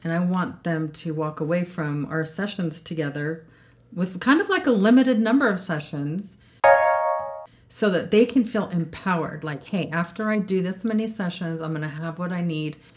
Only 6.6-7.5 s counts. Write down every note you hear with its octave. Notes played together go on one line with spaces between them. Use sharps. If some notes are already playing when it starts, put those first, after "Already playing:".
C#5 D#5 F5 G#5 A#5 C#6